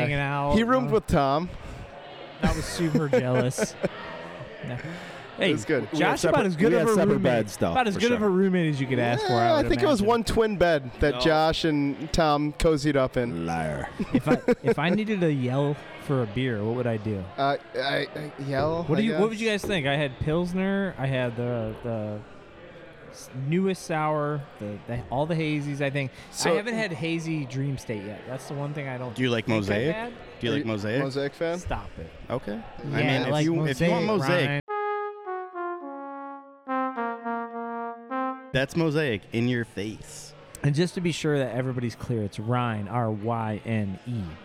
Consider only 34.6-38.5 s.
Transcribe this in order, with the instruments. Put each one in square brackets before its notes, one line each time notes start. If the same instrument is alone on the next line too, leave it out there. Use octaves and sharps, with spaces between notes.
[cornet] G#4
F#4
F4
C#4
C4
A#3
A#3
A#3
C4